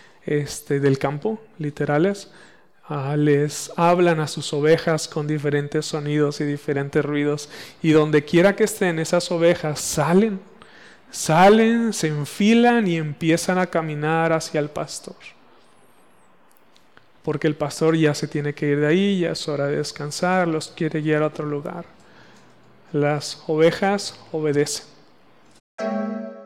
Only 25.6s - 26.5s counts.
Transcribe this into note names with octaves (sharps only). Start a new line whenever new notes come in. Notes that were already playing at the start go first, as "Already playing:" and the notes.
G#3 A#3 C#5 E5 G5